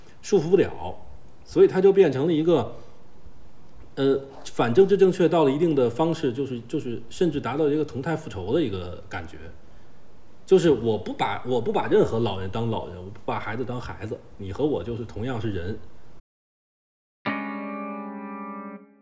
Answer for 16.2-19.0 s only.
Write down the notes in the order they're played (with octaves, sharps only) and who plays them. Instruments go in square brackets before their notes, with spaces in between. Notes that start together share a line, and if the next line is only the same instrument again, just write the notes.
[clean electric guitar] G3 G#3 C#4 D4 D#5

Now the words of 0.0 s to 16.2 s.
束缚不了，所以它就变成了一个，呃，反政治正确到了一定的方式，就是就是甚至达到一个同态复仇的一个感觉，就是我不把我不把任何老人当老人，我不把孩子当孩子，你和我就是同样是人，